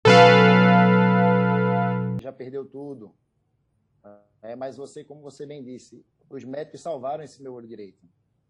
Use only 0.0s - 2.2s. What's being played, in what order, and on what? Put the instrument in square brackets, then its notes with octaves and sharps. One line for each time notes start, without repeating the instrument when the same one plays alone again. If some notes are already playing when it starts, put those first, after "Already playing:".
[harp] B2 F#3 C#4 [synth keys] A4 B4 F5